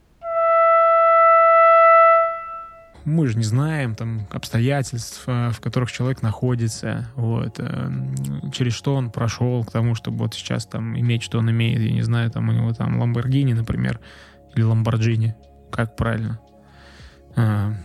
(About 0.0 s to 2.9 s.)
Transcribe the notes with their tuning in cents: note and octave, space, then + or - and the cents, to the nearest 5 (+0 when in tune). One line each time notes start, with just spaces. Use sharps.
E5 +10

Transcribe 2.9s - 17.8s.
мы же не знаем там обстоятельств, в которых человек находится, вот, э, через что он прошел к тому, чтобы вот сейчас там иметь, что он имеет, я не знаю, там у него там Ламборгини, например, или Ламборджини, как правильно? А,